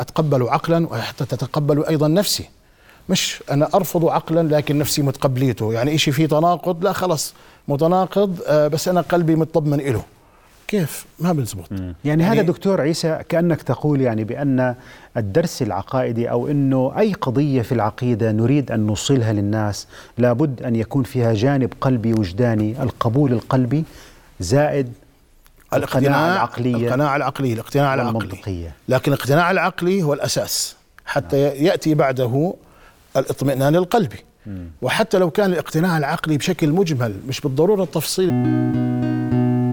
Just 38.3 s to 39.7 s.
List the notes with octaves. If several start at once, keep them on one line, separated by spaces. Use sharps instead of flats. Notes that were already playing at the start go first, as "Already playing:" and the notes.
Already playing: B2
D#4
B2
D#4
B2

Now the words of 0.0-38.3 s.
اتقبله عقلا وحتى تتقبل أيضا نفسي. مش أنا أرفض عقلا لكن نفسي متقبليته. يعني إشي فيه تناقض لا خلص متناقض آه، بس أنا قلبي مطمن له كيف؟ ما بنزبط. يعني هذا دكتور عيسى كأنك تقول يعني بأن الدرس العقائدي أو أنه أي قضية في العقيدة نريد أن نوصلها للناس لابد أن يكون فيها جانب قلبي وجداني. القبول القلبي زائد القناعة العقلية القناعة العقلية الاقتناع العقلي. لكن الاقتناع العقلي هو الأساس. حتى يأتي بعده الاطمئنان القلبي. وحتى لو كان الاقتناع العقلي بشكل مجمل مش بالضرورة التفصيل